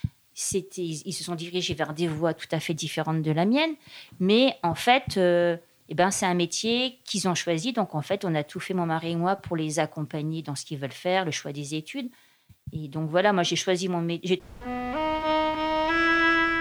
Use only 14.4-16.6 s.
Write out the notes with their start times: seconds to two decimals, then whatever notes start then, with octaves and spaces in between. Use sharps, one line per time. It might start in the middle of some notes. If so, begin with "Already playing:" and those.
14.63 B3
14.94 D#4
15.25 D#4
15.58 D#4
15.89 E4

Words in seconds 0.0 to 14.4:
c'était ils se sont dirigés vers des voies tout à fait différentes de la mienne, mais en fait, euh, eh ben c'est un métier qu'ils ont choisi. Donc en fait, on a tout fait mon mari et moi pour les accompagner dans ce qu'ils veulent faire, le choix des études. Et donc voilà, moi j'ai choisi mon métier.